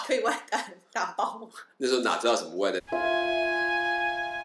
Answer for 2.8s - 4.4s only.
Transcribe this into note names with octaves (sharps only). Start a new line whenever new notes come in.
F4 E5 G#5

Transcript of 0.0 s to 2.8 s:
可以外带打包吗？那时候哪知道什么外带？